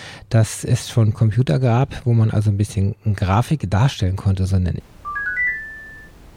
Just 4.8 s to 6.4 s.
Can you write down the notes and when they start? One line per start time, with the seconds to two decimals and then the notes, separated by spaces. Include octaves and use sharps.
5.05 D6
5.15 G#6
5.26 F#6
5.37 B6
5.47 A6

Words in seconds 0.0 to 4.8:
dass es schon Computer gab, wo man also ein bisschen Grafik darstellen konnte, so nenne